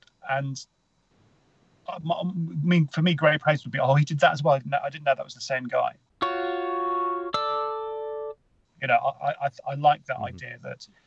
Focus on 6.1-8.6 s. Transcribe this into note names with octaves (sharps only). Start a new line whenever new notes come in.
F4 F#4 C#5
A4 D5 E6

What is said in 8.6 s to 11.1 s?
You know, I I, I like that mm-hmm. idea that